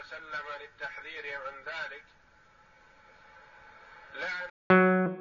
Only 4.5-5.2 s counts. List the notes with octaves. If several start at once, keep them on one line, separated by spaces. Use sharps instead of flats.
F#3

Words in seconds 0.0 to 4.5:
وسلم للتحذير عن ذلك لعن